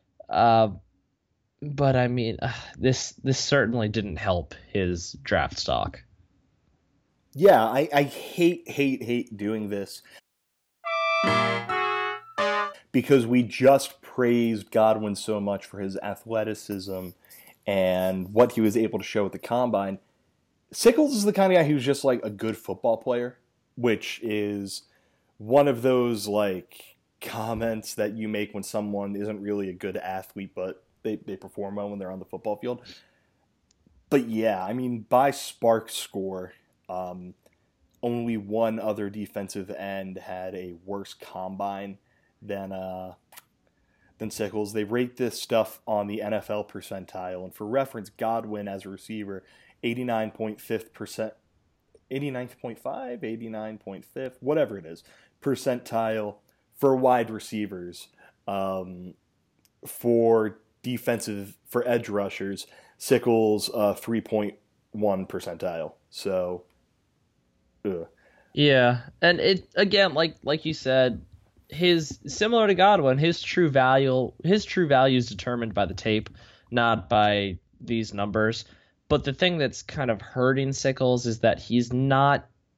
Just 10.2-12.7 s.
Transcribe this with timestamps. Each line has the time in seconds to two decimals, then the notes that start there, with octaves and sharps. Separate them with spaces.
10.86 E5 D6
11.23 A#2 G3
11.69 F#4 G#4 E6
12.38 G#3 D5